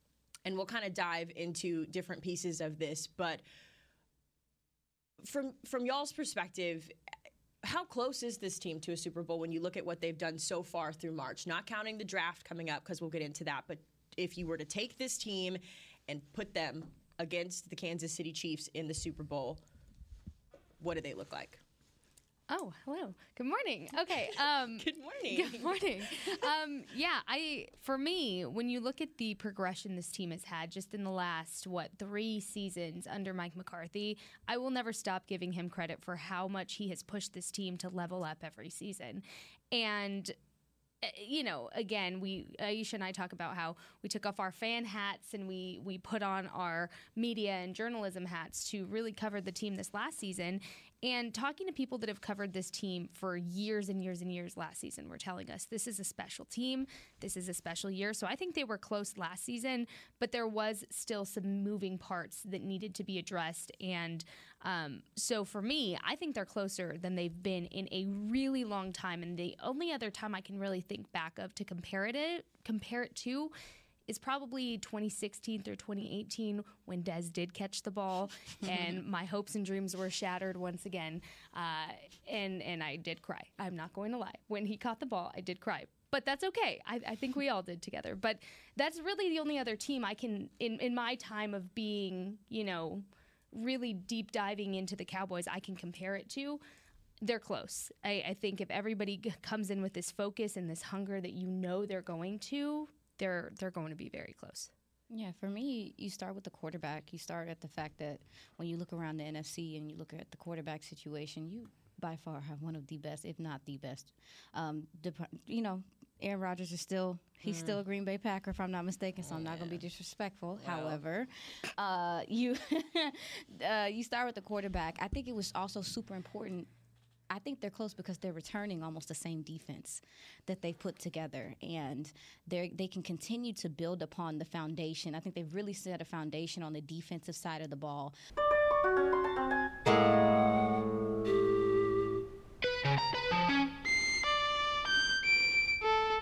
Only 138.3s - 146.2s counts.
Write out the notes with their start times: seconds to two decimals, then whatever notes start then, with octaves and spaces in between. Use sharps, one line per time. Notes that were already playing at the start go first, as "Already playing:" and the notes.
138.37 D5
138.51 D5
138.71 C#6
138.84 F#4
138.97 C#4
139.13 C6
139.24 A5
139.36 C4
139.51 G#5
139.86 A2 G#3 A#3 F#5
141.26 G4
142.64 B4
142.85 C#3
142.98 A#5
143.14 B4
143.31 F3
143.48 C#4
143.86 C7
144.26 D5
144.87 G6
145.25 D7
145.83 A4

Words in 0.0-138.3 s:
and we'll kind of dive into different pieces of this but from from y'all's perspective how close is this team to a super bowl when you look at what they've done so far through march? Not counting the draft coming up because we'll get into that but if you were to take this team and put them against the kansas city chiefs in the super bowl what do they look like Oh, hello. Good morning. Okay. Um, good morning Good morning. Um, yeah, I for me, when you look at the progression this team has had just in the last what three seasons under Mike McCarthy, I will never stop giving him credit for how much he has pushed this team to level up every season, and. Uh, You know, again, we Aisha and I talk about how we took off our fan hats and we we put on our media and journalism hats to really cover the team this last season. And talking to people that have covered this team for years and years and years last season were telling us this is a special team. This is a special year. So I think they were close last season, but there was still some moving parts that needed to be addressed. And um, so for me, I think they're closer than they've been in a really long time. And the only other time I can really think back of to compare it compare it to is probably 2016 through 2018 when Dez did catch the ball and my hopes and dreams were shattered once again. Uh, and and I did cry. I'm not going to lie. When he caught the ball, I did cry. But that's okay. I, I think we all did together. But that's really the only other team I can, in, in my time of being, you know, really deep diving into the Cowboys, I can compare it to they're close. I, I think if everybody g- comes in with this focus and this hunger that you know they're going to, they're they're going to be very close. yeah, for me, you start with the quarterback. You start at the fact that when you look around the NFC and you look at the quarterback situation, you by far have one of the best, if not the best. Um, dep- you know, Aaron Rodgers is still he's still a Green Bay Packer, if I'm not mistaken. So I'm not going to be disrespectful. However, uh, you uh, you start with the quarterback. I think it was also super important I think they're close because they're returning almost the same defense that they've put together, and they they can continue to build upon the foundation. I think they've really set a foundation on the defensive side of the ball